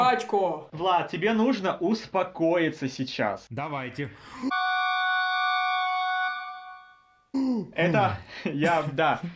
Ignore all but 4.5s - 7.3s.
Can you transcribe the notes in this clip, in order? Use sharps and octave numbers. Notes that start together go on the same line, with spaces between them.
F#5 C#6 D6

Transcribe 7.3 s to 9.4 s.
Это, я, да,